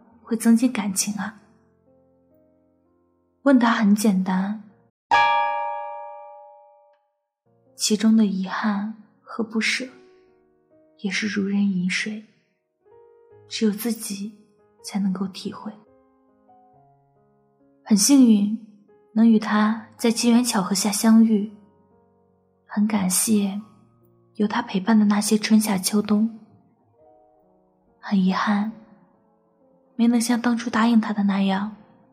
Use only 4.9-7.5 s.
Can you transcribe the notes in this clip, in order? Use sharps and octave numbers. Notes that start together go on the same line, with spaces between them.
D5 G#5 A#5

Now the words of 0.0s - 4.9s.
会增进感情啊。”问他很简单，